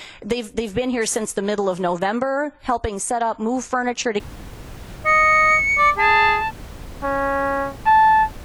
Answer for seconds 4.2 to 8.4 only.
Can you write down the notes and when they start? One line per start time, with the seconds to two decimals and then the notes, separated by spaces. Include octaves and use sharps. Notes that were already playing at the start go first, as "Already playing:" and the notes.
5.05 D#5 C#7
5.78 D5
5.97 G#4 A5
7.03 C#4
7.86 A5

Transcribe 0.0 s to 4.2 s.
They've they've been here since the middle of November, helping set up, move furniture to